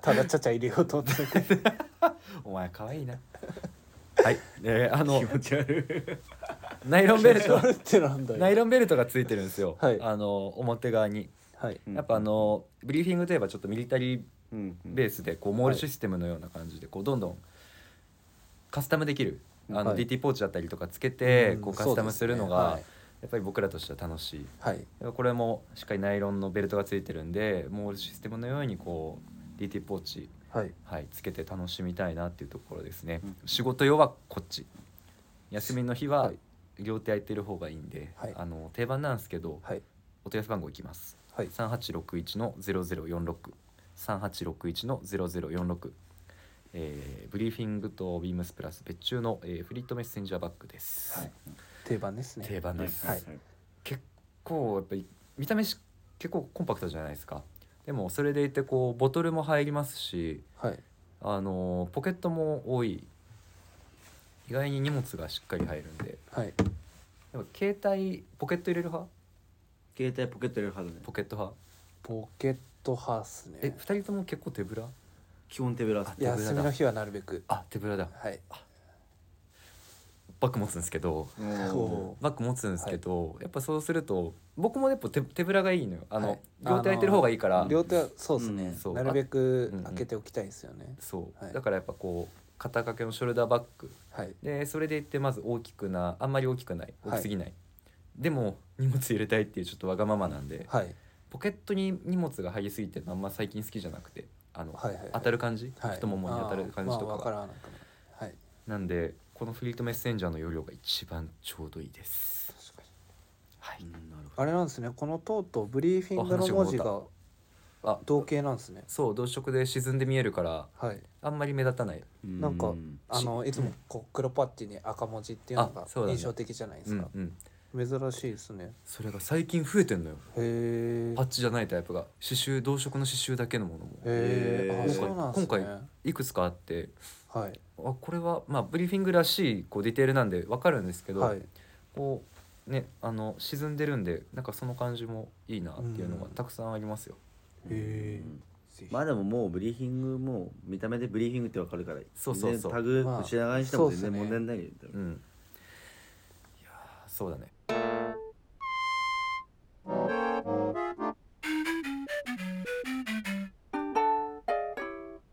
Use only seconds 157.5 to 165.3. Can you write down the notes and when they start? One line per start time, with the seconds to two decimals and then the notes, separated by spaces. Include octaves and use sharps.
157.69 A#2 A3
158.63 C6
159.87 B2 E3 F#3 G3 D#4
160.07 A#3 C#4 A4 C5 C#5 G5
160.44 G#2 F#3 A#3
160.74 F4 G#4 E5
160.99 A3 D4 D#4 F4 G4
161.44 D#4
161.65 E4
161.84 C#4
162.08 D5
162.26 B3
162.38 F#3
162.66 B4
162.85 C4
163.07 A3
163.25 G3
163.73 D4 G4
163.95 D4 A4 F#5 A5
164.48 G#4 D5 D#5 F5
164.77 E4 G4 C#5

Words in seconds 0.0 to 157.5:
ただちゃちゃ入れようと思って。お前可愛いな。はい、えーあの気持ち悪い。ナイロンベルト。それってなんだよ。ナイロンベルトがついてるんですよ、はい。あの表側に。はい。うん。やっぱあのブリーフィングといえばちょっとミリタリーうん。ベースでこうモールシステムのような感じでこうどんどんカスタムできるあのはい。DT ポーチだったりとかつけてうん。こうカスタムするのがやっぱり僕らとしては楽しい。はい。これもしっかりナイロンのベルトがついてるんでモールシステムのようにこ う DT ポーチはい。はいつけて楽しみたいなっていうところですね。うん。仕事用はこっち。休みの日ははい。両手空いてる方がいいんではい。あの定番なんですけどはい。お問い合わせ番号いきます。はい。3861の0046 3861の0046 えーブリーフィングとビームスプラス別注の、えーフリートメッセンジャーバッグです、はい。定番ですね。定番です、はい。結構やっぱり見た目し結構コンパクトじゃないですか。でもそれでいてこうボトルも入りますしはい。あのーポケットも多い。意外に荷物がしっかり入るんで。はい。やっぱ携帯ポケット入れる派？携帯ポケット入れるはずね。ポケット派？ポケットハウスね。え二人とも結構手ぶら？基本手ぶら手ぶらだ。休みの日はなるべく。あ手ぶらだ。はい。バッグ持つんですけど。バッグ持つんですけど、やっぱそうすると僕もやっぱ手手ぶらがいいのよ。あの、はい。両手空いてる方がいいから。両手はそうですね、うん。そう。なるべくうんうん。開けておきたいですよね、そう、はい。だからやっぱこう肩掛けのショルダーバッグ。はい。でそれでいってまず大きくなあんまり大きくない。大きすぎない、でも荷物入れたいっていうちょっとわがままなんで、はい。ポケットに荷物が入りすぎてるのあんま最近好きじゃなくてあの、はいはいはい。当たる感じ、はい。太ももに当たる感じとあーまあ、わかが、からなくもないはい。なんでこのフリートメッセンジャーの容量が一番ちょうどいいです。確かに。はい、うんなるほあれなんですね。このとうとうブリーフィングの文字があ同型なんですね。そう同色で沈んで見えるからはい。あんまり目立たない。どなんかうんあのいつもこう黒パッチに赤文字っていうのがあそうだね。印象的じゃないですか、うんうん珍しいですね。それが最近増えてんのよ。へえパッチじゃないタイプが。刺繍同色の刺繍だけのものも。へえあへーそうなんですね。今回いくつかあって。はい。あこれはまあブリーフィングらしいこうディテールなんでわかるんですけど、はい。こうねあの沈んでるんでなんかその感じもいいなっていうのがうん。たくさんありますよ。へえうん。まあでももうブリーフィングも見た目でブリーフィングってわかるからそうそうそう。全然タグまあ内長にしても全然問題ないよ。うん、そうだね。